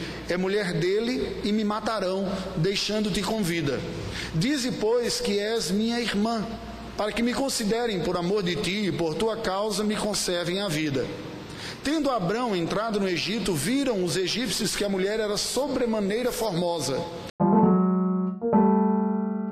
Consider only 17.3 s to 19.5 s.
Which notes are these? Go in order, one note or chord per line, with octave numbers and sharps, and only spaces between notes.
F3 G3
A3
F#3 G#3
A#3
G3 A3